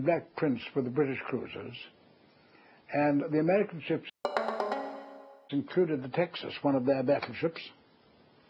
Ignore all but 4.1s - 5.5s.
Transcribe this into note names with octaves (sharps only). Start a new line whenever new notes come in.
D5
A3
A3
G#3
C#4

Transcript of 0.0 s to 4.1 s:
Black Prince were the British cruisers, and the American ships